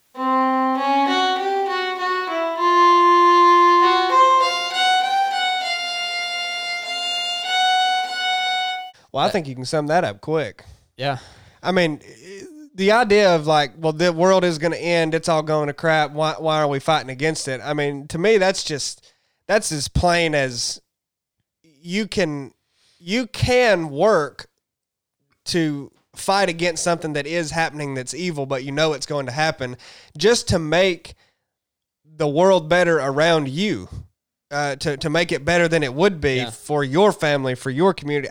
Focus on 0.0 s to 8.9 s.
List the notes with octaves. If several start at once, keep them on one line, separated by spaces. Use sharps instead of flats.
C4
C#4
F#4
G4
F#4
F#4
E4
F4
F#4
C5
F5
F#5
G5
F#5
F5
F5
F#5
F#5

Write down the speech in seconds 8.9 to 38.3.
Well, I think you can sum that up quick. yeah, I mean, the idea of like, well, the world is going to end. It's all going to crap. Why, why are we fighting against it? I mean, to me, that's just that's as plain as you can you can work to fight against something that is happening that's evil, but you know it's going to happen, just to make the world better around you, uh, to to make it better than it would be Yeah. for your family, for your community.